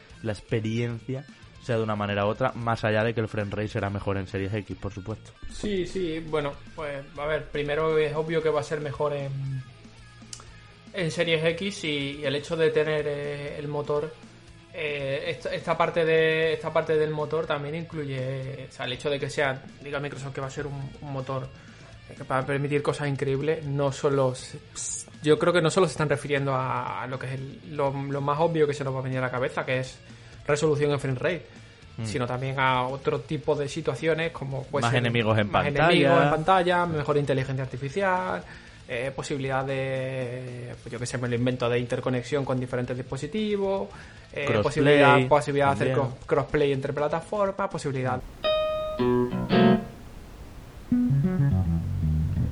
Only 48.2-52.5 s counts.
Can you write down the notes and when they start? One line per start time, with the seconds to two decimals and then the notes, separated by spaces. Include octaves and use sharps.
48.44 D#5
48.99 B2
49.31 B1
49.50 C2 F3 F#3 A3 A#3
50.92 B3
51.10 C#3
51.24 F#3
51.39 C#3
51.51 F#2
51.65 E2
51.80 F#1
52.03 D#2
52.22 F#1
52.36 D#1